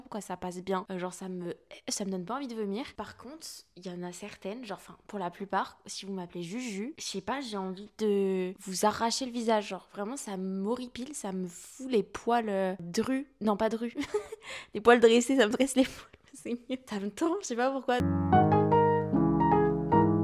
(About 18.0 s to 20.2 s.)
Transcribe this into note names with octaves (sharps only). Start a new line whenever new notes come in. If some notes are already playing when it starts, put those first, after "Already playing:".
Already playing: F#2 E3
G#2 D#3 F#4 F#5
G#4 G#5
A#4 A#5
C#2 C#3 E3
A#5
G#4 G#5
G#2 E3 A#4 A#5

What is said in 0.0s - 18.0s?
pourquoi ça passe bien, euh, genre ça me ça me donne pas envie de vomir. Par contre, il y en a certaines, genre enfin pour la plupart, si vous m'appelez Juju, je sais pas, j'ai envie de vous arracher le visage, genre vraiment ça m'horripile, ça me fout les poils euh, drus, non pas drus, les poils dressés, ça me dresse les poils c'est mieux. Ça me tend, je sais pas pourquoi.